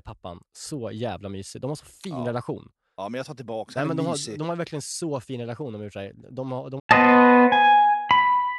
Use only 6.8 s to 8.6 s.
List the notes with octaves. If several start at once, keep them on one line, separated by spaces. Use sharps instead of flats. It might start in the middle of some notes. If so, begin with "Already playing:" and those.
B3 B4 C5 D#5 A5
G#5
B5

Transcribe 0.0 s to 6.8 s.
pappan så jävla mysig. De har så fin Ja. relation. Ja men jag tar tillbaka, Nej, men de, har, de har verkligen så fin relation. De, de, har, de